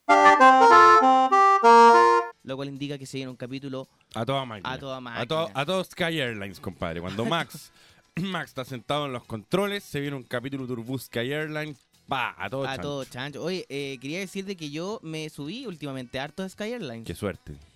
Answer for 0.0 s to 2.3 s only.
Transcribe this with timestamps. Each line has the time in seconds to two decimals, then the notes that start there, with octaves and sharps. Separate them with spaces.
0.09 D4 G4 F5
0.25 D5
0.40 C4 C5
0.61 A#4
0.70 F4 A4
1.01 C4
1.32 G4
1.63 A#3 A#4
1.94 F4